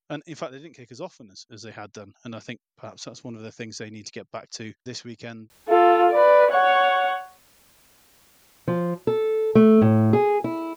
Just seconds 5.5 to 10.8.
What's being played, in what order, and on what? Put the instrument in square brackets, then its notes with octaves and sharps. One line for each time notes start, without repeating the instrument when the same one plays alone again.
[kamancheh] F4 A4
B4 D5
C#5 F#5
[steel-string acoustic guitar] F3
A4
A3
A2
G#4
E4